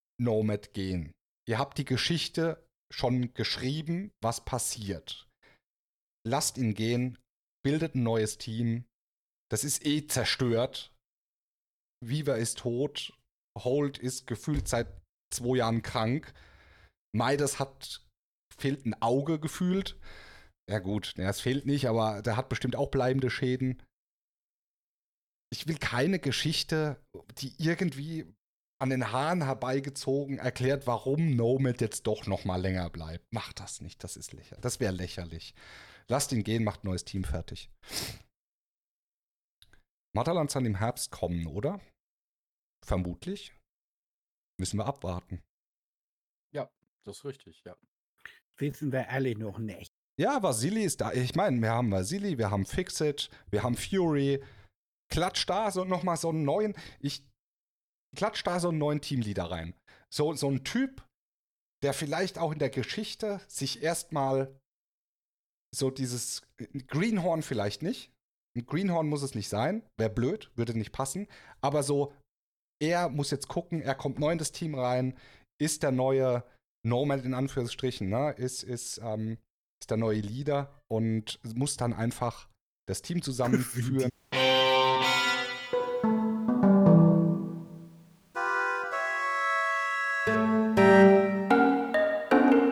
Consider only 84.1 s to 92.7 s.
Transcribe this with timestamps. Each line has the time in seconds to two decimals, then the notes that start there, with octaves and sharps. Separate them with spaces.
84.33 C3 C4 G5
85.02 B3 F#5 F6
85.73 B4
86.04 A3
86.48 B3
86.63 G3
86.86 E3
88.35 F4 G4 B4
88.92 C#5 E5
90.27 A3
90.77 G3 E5 G5 A#5
91.50 A#3 C#4 A#4 F#5 F6
91.94 D#5
92.31 B3 C#4 D4 F4 A4 C5
92.48 C#4 A#4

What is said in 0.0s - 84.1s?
Nomad gehen. Ihr habt die Geschichte schon geschrieben, was passiert. Lasst ihn gehen, bildet ein neues Team. Das ist eh zerstört. Viva ist tot. Holt ist gefühlt seit zwei Jahren krank. Midas hat, fehlt ein Auge gefühlt. Ja gut, es fehlt nicht, aber der hat bestimmt auch bleibende Schäden. Ich will keine Geschichte, die irgendwie an den Haaren herbeigezogen erklärt, warum Nomad jetzt doch noch mal länger bleibt. Macht das nicht, das ist lächerlich. Das wäre lächerlich. Lasst ihn gehen, macht neues Team fertig. Motherland soll im Herbst kommen, oder? Vermutlich. Müssen wir abwarten. Das ist richtig, ja. Wissen wir alle noch nicht. Ja, Vasili ist da. Ich meine, wir haben Vasili, wir haben Fixit, wir haben Fury. Klatsch da so noch mal so einen neuen. Ich klatsch da so einen neuen Teamleader rein. So, so ein Typ, der vielleicht auch in der Geschichte sich erstmal so dieses Greenhorn vielleicht nicht. Ein Greenhorn muss es nicht sein. Wäre blöd, würde nicht passen. Aber so, er muss jetzt gucken, er kommt neu in das Team rein, ist der neue Nomad in Anführungsstrichen, ne? Ist, ist, ähm, ist der neue Leader und muss dann einfach das Team zusammenführen.